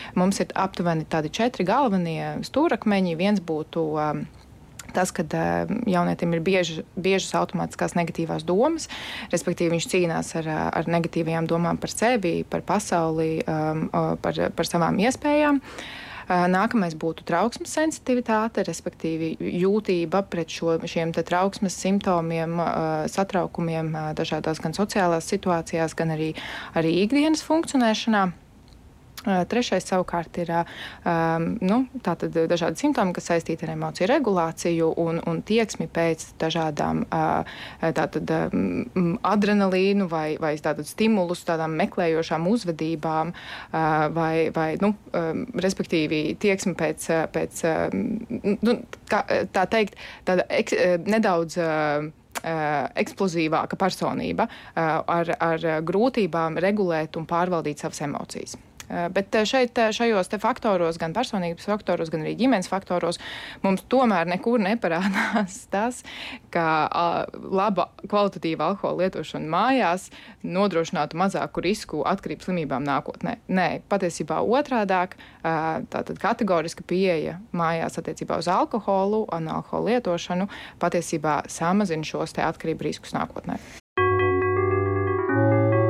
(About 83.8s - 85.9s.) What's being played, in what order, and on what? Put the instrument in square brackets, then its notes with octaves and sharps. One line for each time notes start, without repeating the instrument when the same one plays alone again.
[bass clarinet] G2 [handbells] F#4
[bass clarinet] G2
[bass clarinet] G2 [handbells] F#4
[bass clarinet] F#2
[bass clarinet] G2 [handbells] F#4
[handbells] G4
G4
F#4
G4
F#4
E4
[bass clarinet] A2 [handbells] C#4
[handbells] G4
F#4